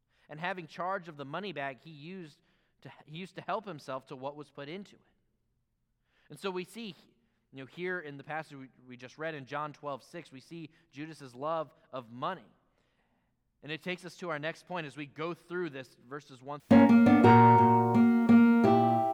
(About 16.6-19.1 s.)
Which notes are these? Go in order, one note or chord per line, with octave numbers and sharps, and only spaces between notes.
A#3 C#4
A#3
B3 D4
A#2 F#4 A#4
A#2
A#3
A#3
A#2 E4 G4